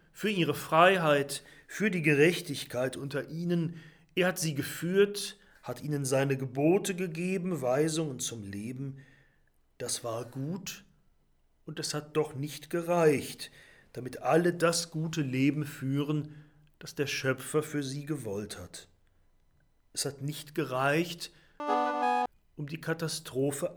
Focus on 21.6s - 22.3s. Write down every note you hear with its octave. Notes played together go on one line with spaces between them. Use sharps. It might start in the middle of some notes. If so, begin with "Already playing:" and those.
Already playing: D4
B3 G#4
B4
B3
G#5